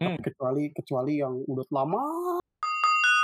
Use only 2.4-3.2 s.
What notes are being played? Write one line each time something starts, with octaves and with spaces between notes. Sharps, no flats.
D#6
D#6
F#6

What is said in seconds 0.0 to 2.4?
Hmm. Tapi kecuali kecuali yang udah lama